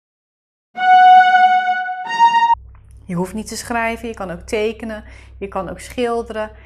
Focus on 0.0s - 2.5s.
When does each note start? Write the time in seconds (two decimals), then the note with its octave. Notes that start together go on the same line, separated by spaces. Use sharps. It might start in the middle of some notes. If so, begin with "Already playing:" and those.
0.79 F#5
2.08 A#5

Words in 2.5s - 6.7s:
Je hoeft niet te schrijven, je kan ook tekenen, je kan ook schilderen,